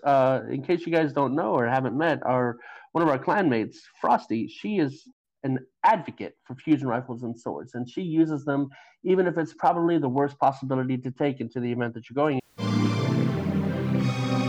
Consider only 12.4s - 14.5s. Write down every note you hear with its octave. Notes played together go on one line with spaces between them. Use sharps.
A2 E3 G3 A#3 D4 C6 D6
C3 E3 A3
F#2 D#3 G3
C3 E3 G3 C4
B2 G3 C4 C#6 D#6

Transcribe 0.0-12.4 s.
Uh, in case you guys don't know or haven't met, our one of our clanmates, Frosty, she is an advocate for fusion rifles and swords, and she uses them even if it's probably the worst possibility to take into the event that you're going